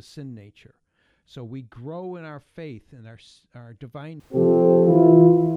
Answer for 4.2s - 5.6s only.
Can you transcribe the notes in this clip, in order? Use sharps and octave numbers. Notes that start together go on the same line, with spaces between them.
C3 F3 A3 C4 G4 A4
E3 E4 F4